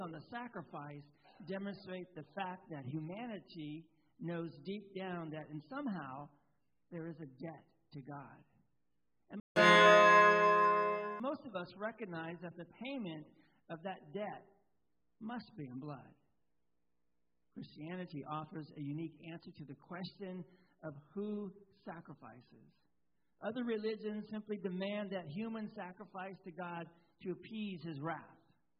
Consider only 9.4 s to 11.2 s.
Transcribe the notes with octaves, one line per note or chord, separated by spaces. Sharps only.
F3 G#3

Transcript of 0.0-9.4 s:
on the sacrifice demonstrates the fact that humanity knows deep down that, and somehow, there is a debt to God. And